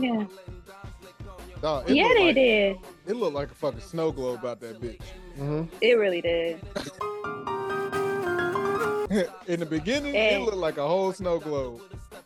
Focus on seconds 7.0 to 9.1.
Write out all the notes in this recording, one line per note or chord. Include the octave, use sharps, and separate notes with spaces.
G#4 C6 D#6
D6 F6
G4 A#5 D6
D#6 G6
G4 D#6 G6
F4 G6
F6 G#6
G4 C6
D6
A#4 D#6
G#4 D6 F6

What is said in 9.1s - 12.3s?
In the beginning, it looked like a whole snow globe.